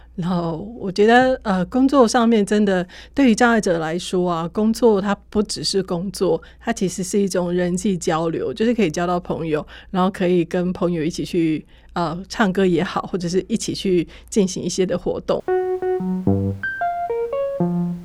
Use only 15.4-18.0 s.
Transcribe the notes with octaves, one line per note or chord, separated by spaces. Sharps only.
F#4
F#4
F#3
G2
G6
F5
A#4
C#5
F3